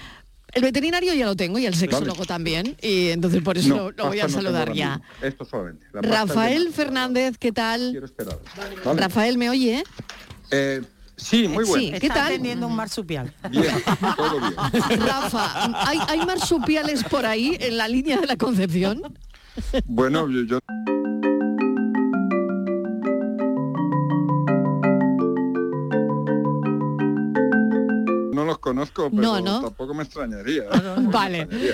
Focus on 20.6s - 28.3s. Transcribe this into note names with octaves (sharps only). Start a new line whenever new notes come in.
A3
D4 G4 C5
A3
D4 G4 C5
A3
C4 G4
A3
C4 G4
G3
F4 D5
G3
F4 D5
A3
C4 G4 D5
A3
C4 G4 D5
D3
F3 D4
D3
F3 D4
D3
G3 C4 G4 D5
D3
G3 C4 G4 D5
C4
F4 A4
C4
F4 A4
D3
A3 D4 A4 C5
D3
A3 D4 A4 C5
D3
A3 D4 G4
D3
A3 D4 G4
A3
C4 A4 C5
A3
C4 A4 C5
A3
F4 C5